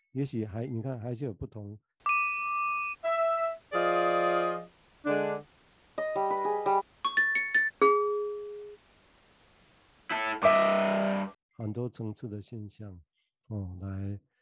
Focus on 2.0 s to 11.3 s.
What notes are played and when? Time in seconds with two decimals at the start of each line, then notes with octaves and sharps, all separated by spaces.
2.06 D6 D#7
3.03 E5
3.73 F3 F4 G#4 D5 D#5
5.05 D3 G#3 D4
5.98 D#5
6.16 G3
6.30 B4
6.45 G#4
6.66 G3
7.05 C#6
7.17 A6
7.35 C#7
7.55 A6
7.82 G#4
10.11 E4 A4
10.43 G2 D#5 E5 D6